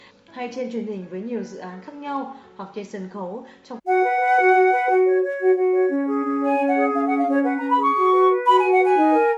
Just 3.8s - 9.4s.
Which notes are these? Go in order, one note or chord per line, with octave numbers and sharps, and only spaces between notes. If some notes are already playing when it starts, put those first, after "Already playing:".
F#4 F#5
B4
B4
F#4
F#4
B4
F#4
C#5
C#5
F#4
F#4
C#5
C#4
G#4
C#4
C#5 G#5
C#4
F#5
G#4
C#4 F5
G#4 F#5
F5
C#4 C#5
B4 F#5
A#5
C#4
B5
G#4 C#6
F#4
B4
B4
F#4 B5
F#4 G#5
F#5
B4 G#5
D#4
A#4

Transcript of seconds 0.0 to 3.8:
hay trên truyền hình với nhiều dự án khác nhau hoặc trên sân khấu trong